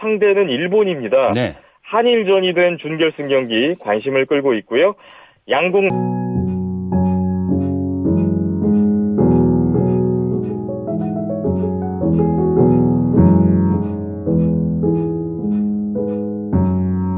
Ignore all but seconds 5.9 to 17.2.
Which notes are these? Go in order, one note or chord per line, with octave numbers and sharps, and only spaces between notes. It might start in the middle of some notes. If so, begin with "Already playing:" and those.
Already playing: B2 F#3 G#5
F#2 F#3
F#2 F#3 G#5
F#2 C#3 F#3
F#2 E3 G#3
G#2 G#3
E2 B2 F#3 G#4
B2 F#3 G#4
G#2 G#3 F#4
G#4
C#5
G#2 E3 G#3 E5
F#5
E5
C#5
F#2 F#3 G#4
G#4
F#5
E2 E3 G#3 C#5
G#4
F#4
E2 B2 F#3 G#4
F#2 E3 G#3
G#2 G#3
E2 E3 G#3 B4
G#2 E3 G#3 G#4
G#2 G#3
G#2 G#3 B4
F#2 F#3